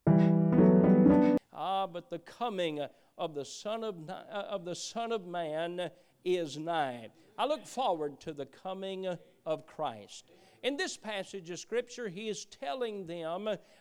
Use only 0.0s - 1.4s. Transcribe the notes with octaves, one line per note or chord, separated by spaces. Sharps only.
E3 G3
B3
F#3 A3
G3 B3
C#4
B3 D4